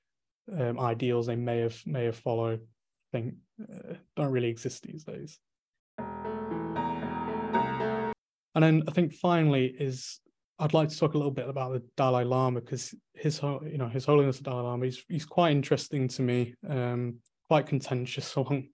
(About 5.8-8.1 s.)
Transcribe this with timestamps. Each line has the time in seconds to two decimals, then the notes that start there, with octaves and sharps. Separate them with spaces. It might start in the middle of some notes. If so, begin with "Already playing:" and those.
5.98 E1
6.25 A3
6.51 E3
6.76 E2 A#5
7.02 E1
7.28 A3
7.53 C2 A#5
7.80 A3